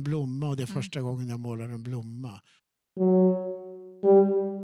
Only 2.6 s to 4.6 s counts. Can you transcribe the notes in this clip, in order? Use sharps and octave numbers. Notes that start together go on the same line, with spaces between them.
F#3
G3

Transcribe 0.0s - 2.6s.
blomma och det är första gången jag målar en blomma.